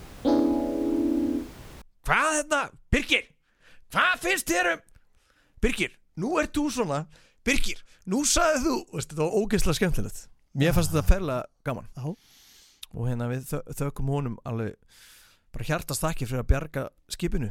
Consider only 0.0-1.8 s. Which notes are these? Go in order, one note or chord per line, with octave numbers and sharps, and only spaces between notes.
B3 C#4 D4 E4 G#4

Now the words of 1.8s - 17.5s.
hvað þetta Birgir, hvað finnst þér um Birgir, nú ert þú svona Birgir, nú sagði þú Veist, þetta var ógeðslega skemmtilegt. Mér fannst þetta ferlega gaman. Já. og hérna við þö þökkum honum alveg bara hjartast þakkir fyrir að bjarga skipinu.